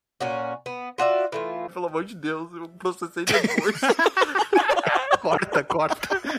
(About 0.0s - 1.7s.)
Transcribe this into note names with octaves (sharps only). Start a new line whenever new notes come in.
A#2 C#4 F#4
B3
F4 F#4 D5 E5
E3 A3 F4